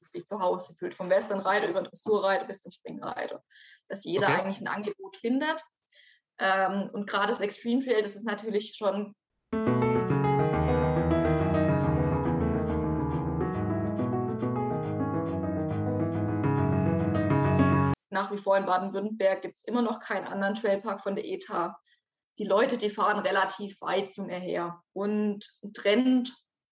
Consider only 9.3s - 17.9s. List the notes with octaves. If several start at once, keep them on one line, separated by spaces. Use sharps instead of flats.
A3
B2
A4
F#3
C#3
G#4
D#3
D#2
B3
D#3
E2
E4
D#3
F#2
D#4
C#3
D#2
B3
C#3
E2
A3
D#3
D#2
D#2
C#3
E2
E2
F#3
G#2
E4
G#3
B2
F#4
A3
B2
G#4
D#3
G#2
C#4
E3
F#2
D#4
D#3
G#2
B3
E3
G#2
G#2
C#3
F#2
F#2
E3
G#2
D#4
C#3
F#2
C#4
C#3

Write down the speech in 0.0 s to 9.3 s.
sich zu Hause fühlt, vom Westernreiter über den Dressurreiter bis zum Springreiter, dass jeder okay. eigentlich ein Angebot findet. Ähm, und gerade das Extreme Trail, das ist natürlich schon